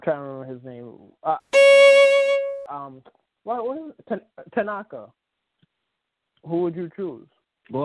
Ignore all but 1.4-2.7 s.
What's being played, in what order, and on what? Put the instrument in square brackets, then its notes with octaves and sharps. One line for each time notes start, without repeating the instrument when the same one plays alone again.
[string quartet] C#5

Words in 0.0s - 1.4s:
trying to remember his name uh,